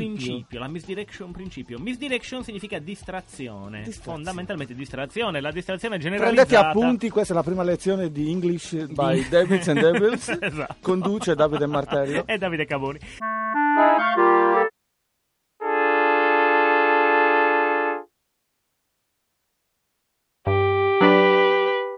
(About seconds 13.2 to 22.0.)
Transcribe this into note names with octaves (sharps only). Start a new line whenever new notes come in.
A3
D4
D#4 E4 G#4
A3 F5 C#6 G6
G3 A#3 F4 G4
A4
D4 F4 G#4 A4
G2 G4
F#3 D4 B4 D5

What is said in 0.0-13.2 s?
principio, la misdirection principio. Misdirection significa distrazione. Distrazione. Fondamentalmente distrazione. La distrazione generalizzata. Prendete appunti, questa è la prima lezione di English by Davids and Devils. Esatto. Conduce Davide Martello. e Davide Cavoni.